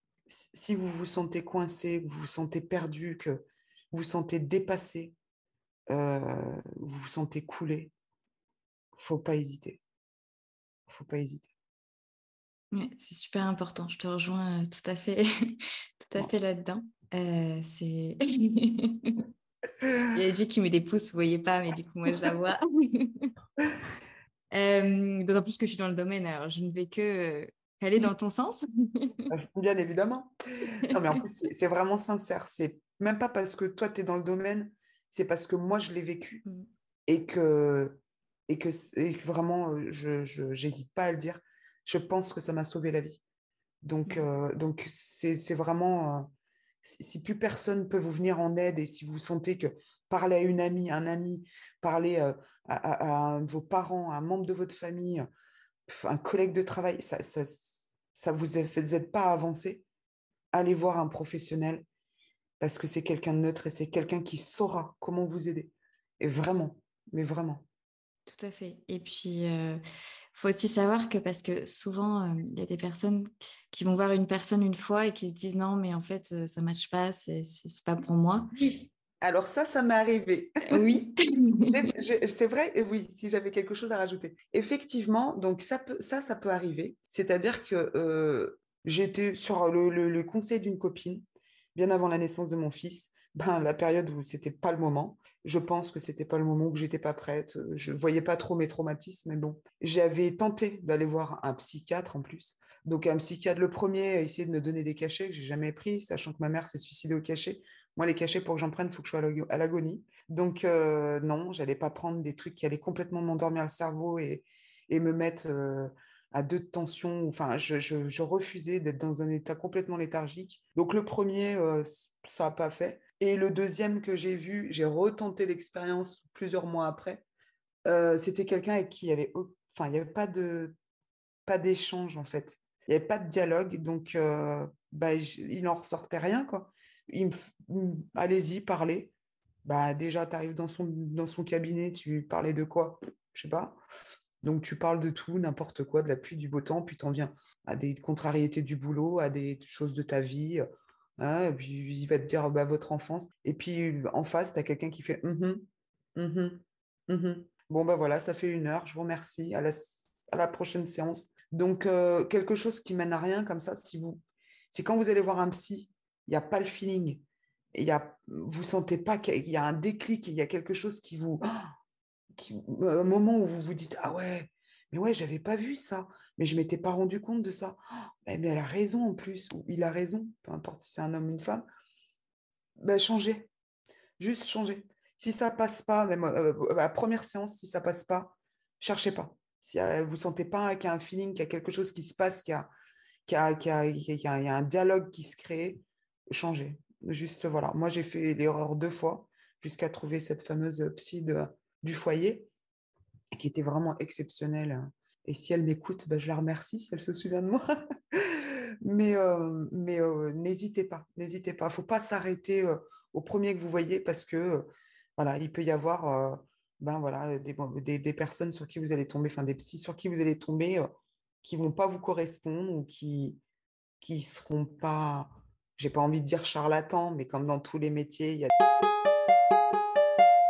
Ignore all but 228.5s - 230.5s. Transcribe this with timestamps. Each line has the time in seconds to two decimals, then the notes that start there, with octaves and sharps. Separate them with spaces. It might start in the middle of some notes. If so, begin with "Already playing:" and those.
Already playing: F5
228.60 G#4
228.82 G#4
229.05 D5
229.28 F5
229.51 G#4
229.73 G#4
229.96 D5
230.18 F5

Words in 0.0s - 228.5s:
Si vous vous sentez coincé, vous vous sentez perdu, que vous vous sentez dépassé, euh, vous vous sentez coulé, faut pas hésiter. Faut pas hésiter. c'est super important. Je te rejoins euh, tout à fait, tout à fait là-dedans. Euh, c'est. Il y a dit qui met des pouces, vous voyez pas, mais du coup, moi, je la vois. euh, D'autant plus que je suis dans le domaine, alors je ne vais que aller dans ton sens. Bien évidemment. Non, mais en plus, c'est vraiment sincère. C'est même pas parce que toi, tu es dans le domaine, c'est parce que moi, je l'ai vécu mm. et que, et que, vraiment, euh, je n'hésite pas à le dire. Je pense que ça m'a sauvé la vie. Donc, mm. euh, donc c'est vraiment, euh, si plus personne peut vous venir en aide et si vous sentez que parler à une amie, un ami, parler à, vos parents, à un membre de votre famille, un collègue de travail, ça ça, ça vous aide pas à avancer, allez voir un professionnel parce que c'est quelqu'un de neutre et c'est quelqu'un qui saura comment vous aider. Et vraiment, mais vraiment. Tout à fait. Et puis, il euh, faut aussi savoir que parce que souvent, euh, il y a des personnes qui vont voir une personne une fois et qui se disent non, mais en fait, euh, ça ne matche pas, c'est pas pour moi. Alors ça, ça m'est arrivé. Oui. c'est vrai, oui, si j'avais quelque chose à rajouter. Effectivement, donc ça, peut, ça, ça peut arriver. C'est-à-dire que j'étais sur le conseil d'une copine bien avant la naissance de mon fils, ben, la période où c'était pas le moment. Je pense que c'était pas le moment où j'étais pas prête. Je voyais pas trop mes traumatismes, mais bon. J'avais tenté d'aller voir un psychiatre en plus. Donc un psychiatre, le premier, a essayé de me donner des cachets que j'ai jamais pris, sachant que ma mère s'est suicidée au cachet. Moi, les cachets, pour que j'en prenne, il faut que je sois à l'agonie. Donc, euh, non, j'allais pas prendre des trucs qui allaient complètement m'endormir le cerveau et, me mettre euh, à deux de tension. Enfin, je, refusais d'être dans un état complètement léthargique. Donc le premier, euh, ça n'a pas fait. Et le deuxième que j'ai vu, j'ai retenté l'expérience plusieurs mois après. Euh, c'était quelqu'un avec qui il y avait, enfin, n'y avait pas de, pas d'échange en fait. Il n'y avait pas de dialogue, donc euh, bah, il n'en ressortait rien quoi. Il allez-y, parlez. Bah déjà, tu arrives dans son, cabinet, tu parlais de quoi? Je sais pas. Donc tu parles de tout, n'importe quoi, de la pluie, du beau temps, puis tu en viens à des contrariétés du boulot, à des choses de ta vie. Hein, puis il va te dire bah, votre enfance. Et puis en face, tu as quelqu'un qui fait mm -hmm, Bon, bah voilà, ça fait une heure, je vous remercie. À la, prochaine séance. Donc, euh, quelque chose qui mène à rien comme ça, si vous. C'est quand vous allez voir un psy, il n'y a pas le feeling. Il y a, vous sentez pas qu'il y a un déclic, il y a quelque chose qui vous, un moment où vous vous dites Ah ouais, mais ouais, j'avais pas vu ça, mais je m'étais pas rendu compte de ça. mais elle a raison en plus, ou il a raison, peu importe si c'est un homme ou une femme. Ben, changez, juste changez. Si ça passe pas, même euh, à la première séance, si ça passe pas, cherchez pas. Si euh, vous sentez pas qu'il y a un feeling, qu'il y a quelque chose qui se passe, qu'il y a, qu'il y a, un dialogue qui se crée, changez. Juste voilà. Moi, j'ai fait l'erreur deux fois jusqu'à trouver cette fameuse psy de du foyer, qui était vraiment exceptionnelle. Et si elle m'écoute, ben, je la remercie si elle se souvient de moi. mais euh, mais euh, n'hésitez pas, n'hésitez pas. Il ne faut pas s'arrêter euh, au premier que vous voyez parce que voilà, il peut y avoir ben, voilà, des, des, personnes sur qui vous allez tomber, enfin des psys sur qui vous allez tomber qui ne vont pas vous correspondre ou qui qui seront pas, j'ai pas envie de dire charlatans, mais comme dans tous les métiers, il y a